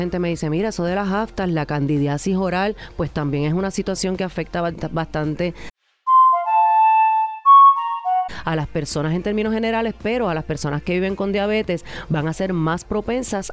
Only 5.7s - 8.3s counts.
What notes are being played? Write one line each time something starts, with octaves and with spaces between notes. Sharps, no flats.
C6
F5
A5
C#6
A#5
F#5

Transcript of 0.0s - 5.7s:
gente me dice, mira, eso de las aftas, la candidiasis oral, pues también es una situación que afecta bastante